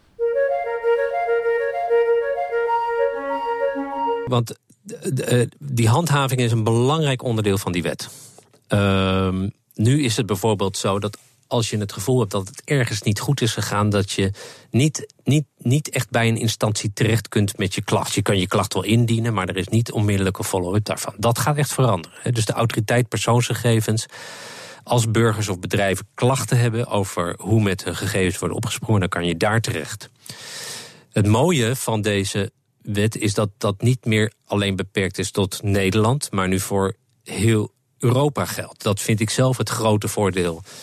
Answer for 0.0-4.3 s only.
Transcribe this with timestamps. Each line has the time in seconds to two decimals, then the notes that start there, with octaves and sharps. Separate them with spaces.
0.18 A#4
0.33 C#5
0.49 F5
0.64 A#4
0.80 A#4
0.96 C#5
1.11 F5
1.26 A#4
1.42 A#4
1.57 C#5
1.72 F5
1.88 A#4
2.04 A#4
2.19 C#5
2.35 F5
2.50 A#4
2.66 A#5
2.82 A#4
2.97 C#5
3.13 C#4
3.28 A#5
3.43 A#4
3.59 C#5
3.74 C#4
3.90 A#5
4.05 A#4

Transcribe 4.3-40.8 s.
Want die handhaving is een belangrijk onderdeel van die wet. Uh, nu is het bijvoorbeeld zo dat als je het gevoel hebt dat het ergens niet goed is gegaan, dat je niet, niet, niet echt bij een instantie terecht kunt met je klacht. Je kan je klacht wel indienen, maar er is niet onmiddellijke follow-up daarvan. Dat gaat echt veranderen. Dus de autoriteit persoonsgegevens. Als burgers of bedrijven klachten hebben over hoe met hun gegevens worden opgesprongen, dan kan je daar terecht. Het mooie van deze wet is dat dat niet meer alleen beperkt is tot Nederland, maar nu voor heel Europa geldt. Dat vind ik zelf het grote voordeel